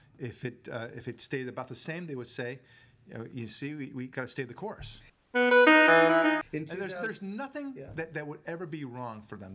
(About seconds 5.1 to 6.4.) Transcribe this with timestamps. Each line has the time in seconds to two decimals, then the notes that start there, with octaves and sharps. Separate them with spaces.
5.35 B3
5.51 B4
5.66 D#4
5.88 E3
6.09 E4
6.24 D#4